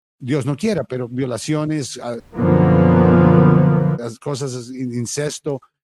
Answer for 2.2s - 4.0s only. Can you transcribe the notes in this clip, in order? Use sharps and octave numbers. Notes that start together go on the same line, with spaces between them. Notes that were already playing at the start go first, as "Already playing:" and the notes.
F#2 B2 D3 F3 A#3 B3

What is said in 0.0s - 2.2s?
Dios no quiera, pero violaciones,